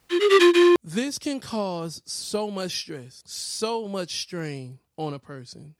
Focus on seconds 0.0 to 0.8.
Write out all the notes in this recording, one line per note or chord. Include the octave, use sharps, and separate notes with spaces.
F4
G#4
G4
F4
F4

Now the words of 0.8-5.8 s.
This can cause so much stress, so much strain on a person